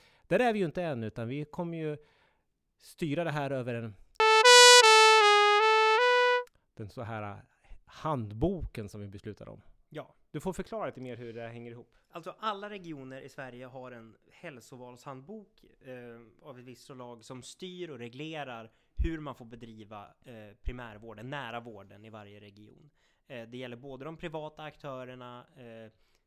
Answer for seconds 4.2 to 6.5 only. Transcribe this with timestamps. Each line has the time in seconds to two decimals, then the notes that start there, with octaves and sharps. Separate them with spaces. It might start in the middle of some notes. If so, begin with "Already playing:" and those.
Already playing: A4
4.44 B4
4.82 A4
5.21 G#4
5.60 A4
5.98 B4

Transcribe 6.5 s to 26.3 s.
den så här handboken som vi beslutade om. Ja, du får förklara lite mer hur det hänger ihop. alltså alla regioner i Sverige har en hälsovalshandbok eh, av ett visst slag som styr och reglerar hur man får bedriva eh, primärvården, nära vården i varje region. Eh, det gäller både de privata aktörerna, eh,